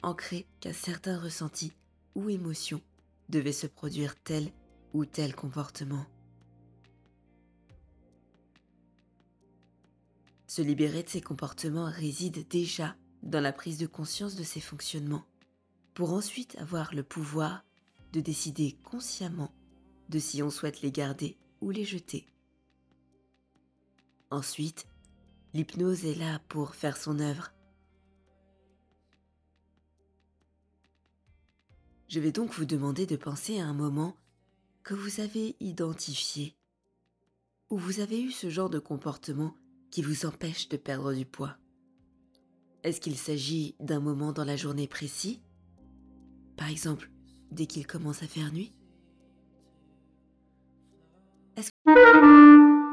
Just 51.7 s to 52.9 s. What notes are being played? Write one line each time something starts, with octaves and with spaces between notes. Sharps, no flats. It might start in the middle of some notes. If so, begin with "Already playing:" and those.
D#4
B4
A#4
D#4
D4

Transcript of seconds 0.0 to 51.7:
ancrer qu'à certains ressentis ou émotions devait se produire tel ou tel comportement. Se libérer de ces comportements réside déjà dans la prise de conscience de ces fonctionnements, pour ensuite avoir le pouvoir de décider consciemment de si on souhaite les garder ou les jeter. Ensuite, l'hypnose est là pour faire son œuvre. Je vais donc vous demander de penser à un moment que vous avez identifié, où vous avez eu ce genre de comportement qui vous empêche de perdre du poids. Est-ce qu'il s'agit d'un moment dans la journée précis? Par exemple, dès qu'il commence à faire nuit? Est-ce